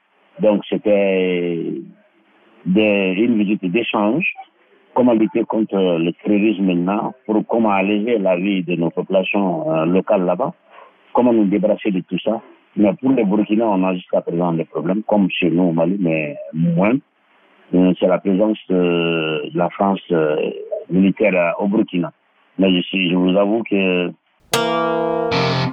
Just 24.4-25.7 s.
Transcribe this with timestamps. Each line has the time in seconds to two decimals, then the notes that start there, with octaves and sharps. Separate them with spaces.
24.54 E3 A#3
25.32 F2 C3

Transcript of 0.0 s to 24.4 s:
Donc c'était une visite d'échange, comment lutter contre le terrorisme maintenant, pour comment alléger la vie de nos populations euh, locales là-bas, comment nous débarrasser de tout ça. Mais pour les Burkina, on a jusqu'à présent des problèmes, comme chez nous au Mali, mais moins. Euh, c'est la présence de la France euh, militaire au Burkina. Mais je, vous avoue que